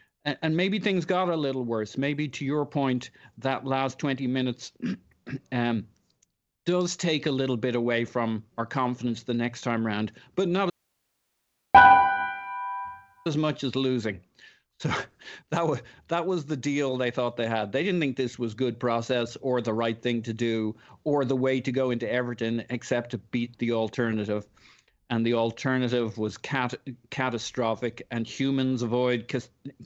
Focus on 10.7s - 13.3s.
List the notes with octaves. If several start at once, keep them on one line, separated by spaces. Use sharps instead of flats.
G5 B5 F#6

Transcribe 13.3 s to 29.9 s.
as much as losing. So that was that was the deal they thought they had. They didn't think this was good process or the right thing to do or the way to go into Everton, except to beat the alternative. And the alternative was cat- catastrophic, and humans avoid cas-